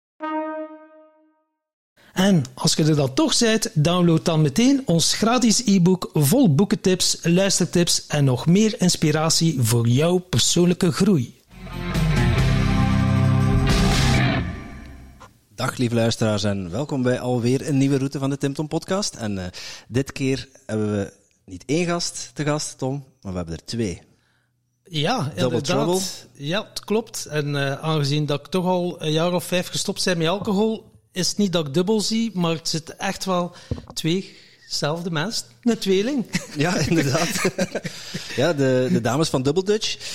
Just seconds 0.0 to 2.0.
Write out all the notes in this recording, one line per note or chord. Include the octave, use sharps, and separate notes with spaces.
D#4